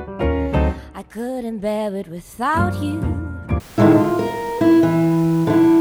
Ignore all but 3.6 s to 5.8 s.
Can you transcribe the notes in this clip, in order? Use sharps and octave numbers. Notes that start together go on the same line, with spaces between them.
D3 D#3 F#3 G#3 E4
F4
A#4
E4
E3
D3 E4